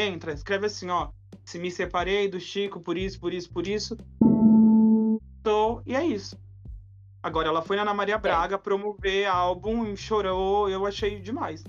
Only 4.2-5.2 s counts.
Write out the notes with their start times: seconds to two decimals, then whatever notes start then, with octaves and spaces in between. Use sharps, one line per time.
4.21 A3